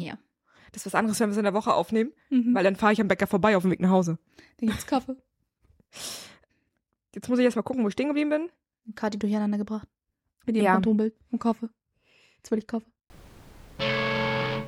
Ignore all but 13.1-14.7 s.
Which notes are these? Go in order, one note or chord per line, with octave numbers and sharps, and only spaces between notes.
C2 A3 C#5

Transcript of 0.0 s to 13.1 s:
Ja. Das ist was anderes, wenn wir es in der Woche aufnehmen, Mhm. weil dann fahre ich am Bäcker vorbei auf dem Weg nach Hause. Dann gibt's Kaffee. Jetzt muss ich erst mal gucken, wo ich stehen geblieben bin. Kathi durcheinander gebracht. Mit ihrem Ja. Phantombild und Kaffee. Jetzt will ich Kaffee.